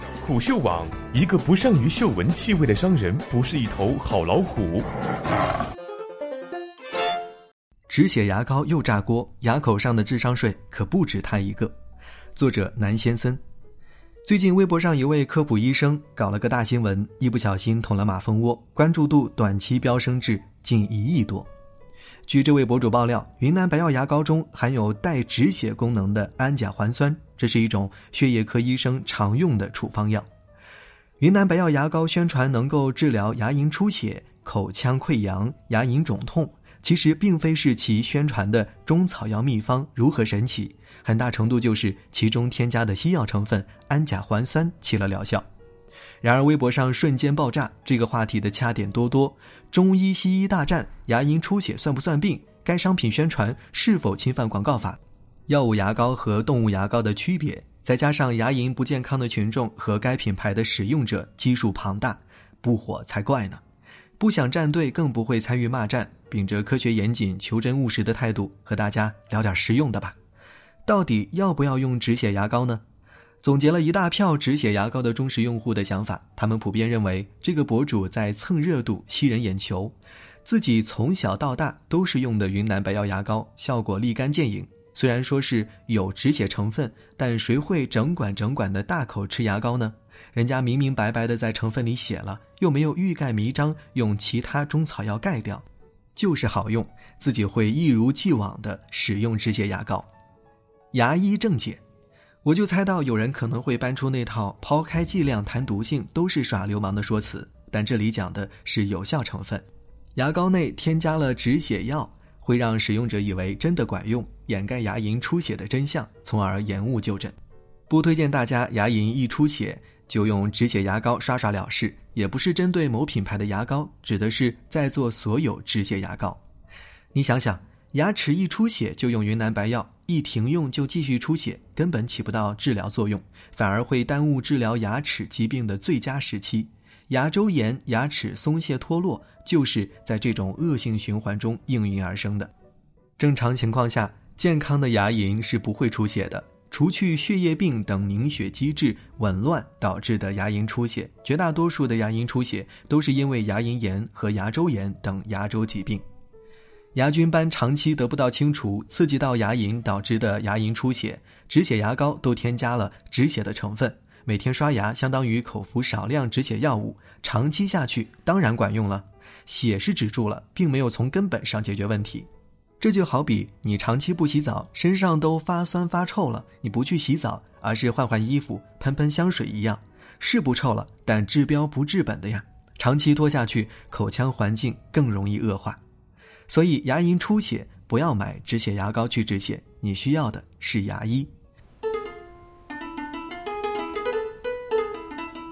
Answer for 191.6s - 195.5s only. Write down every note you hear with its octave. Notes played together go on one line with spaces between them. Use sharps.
A4
G#4
F4
D4
E4
D4
E4
F4
G#4
G#4
F4
E4
G#4
B4
A4
B4
A4
G#4
E4
D4
E4
E4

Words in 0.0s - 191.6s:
虎嗅网：一个不善于嗅闻气味的商人，不是一头好老虎。止血牙膏又炸锅，牙口上的智商税可不止他一个。作者南先森。最近微博上一位科普医生搞了个大新闻，一不小心捅了马蜂窝，关注度短期飙升至近一亿多。据这位博主爆料，云南白药牙膏中含有带止血功能的氨甲环酸，这是一种血液科医生常用的处方药。云南白药牙膏宣传能够治疗牙龈出血、口腔溃疡、牙龈肿痛，其实并非是其宣传的中草药秘方如何神奇。很大程度就是其中添加的西药成分氨甲环酸起了疗效。然而，微博上瞬间爆炸，这个话题的掐点多多：中医西医大战，牙龈出血算不算病？该商品宣传是否侵犯广告法？药物牙膏和动物牙膏的区别，再加上牙龈不健康的群众和该品牌的使用者基数庞大，不火才怪呢！不想站队，更不会参与骂战，秉着科学严谨、求真务实的态度，和大家聊点实用的吧。到底要不要用止血牙膏呢？总结了一大票止血牙膏的忠实用户的想法，他们普遍认为这个博主在蹭热度、吸人眼球。自己从小到大都是用的云南白药牙膏，效果立竿见影。虽然说是有止血成分，但谁会整管整管的大口吃牙膏呢？人家明明白白的在成分里写了，又没有欲盖弥彰，用其他中草药盖掉，就是好用，自己会一如既往的使用止血牙膏。牙医正解，我就猜到有人可能会搬出那套“抛开剂量谈毒性都是耍流氓”的说辞，但这里讲的是有效成分。牙膏内添加了止血药，会让使用者以为真的管用，掩盖牙龈出血的真相，从而延误就诊。不推荐大家牙龈一出血就用止血牙膏刷刷了事，也不是针对某品牌的牙膏，指的是在座所有止血牙膏。你想想。牙齿一出血就用云南白药，一停用就继续出血，根本起不到治疗作用，反而会耽误治疗牙齿疾病的最佳时期。牙周炎、牙齿松懈脱落，就是在这种恶性循环中应运而生的。正常情况下，健康的牙龈是不会出血的。除去血液病等凝血机制紊乱导致的牙龈出血，绝大多数的牙龈出血都是因为牙龈炎和牙周炎等牙周疾病。牙菌斑长期得不到清除，刺激到牙龈导致的牙龈出血，止血牙膏都添加了止血的成分。每天刷牙相当于口服少量止血药物，长期下去当然管用了。血是止住了，并没有从根本上解决问题。这就好比你长期不洗澡，身上都发酸发臭了，你不去洗澡，而是换换衣服、喷喷香水一样，是不臭了，但治标不治本的呀。长期拖下去，口腔环境更容易恶化。所以牙龈出血不要买止血牙膏去止血，你需要的是牙医。